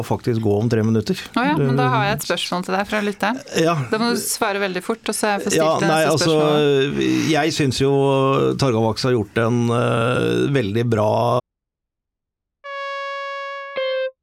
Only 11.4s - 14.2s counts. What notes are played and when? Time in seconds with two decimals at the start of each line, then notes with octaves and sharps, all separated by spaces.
12.66 C#5
13.77 C5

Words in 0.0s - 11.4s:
faktisk gå om tre minutter. Å ja, men da har jeg et spørsmål til deg fra lytteren. Ja, Da må du svare veldig fort, og så jeg får stilt Ja, det nei, neste altså spørsmålet. Jeg syns jo Targovaks har gjort en uh, veldig bra